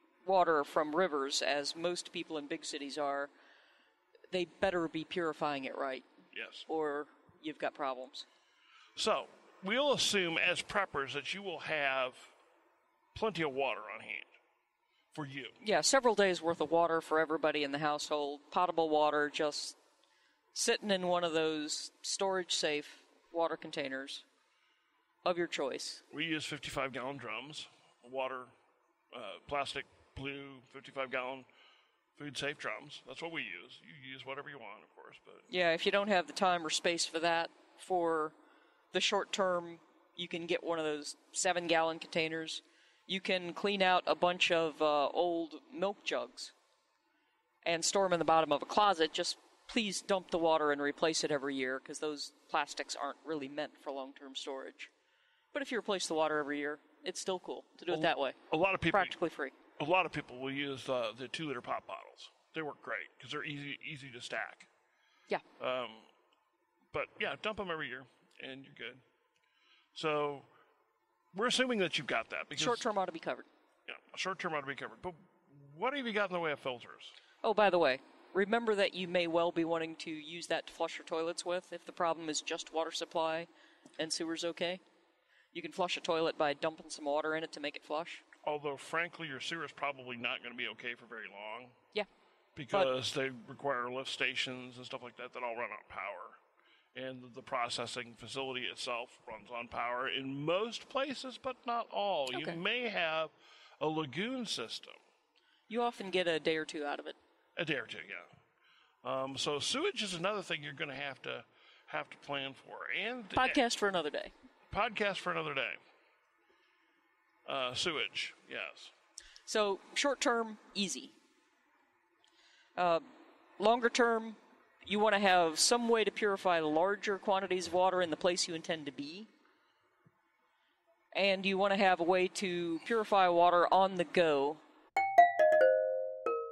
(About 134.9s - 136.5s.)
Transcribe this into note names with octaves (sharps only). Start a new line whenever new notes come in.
G5
F5
D#5
D#5
C5
A#4